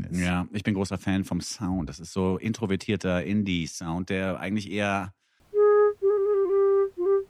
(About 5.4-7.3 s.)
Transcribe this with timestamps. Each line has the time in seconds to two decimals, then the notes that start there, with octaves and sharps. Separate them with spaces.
5.54 G#4
6.02 G4
6.10 G#4
6.17 G4
6.25 G#4
6.34 G4
6.45 F4
6.49 G4
6.97 F4
7.05 G4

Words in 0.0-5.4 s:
ist. Ja, ich bin großer Fan vom Sound. Das ist so introvertierter Indie-Sound, der eigentlich eher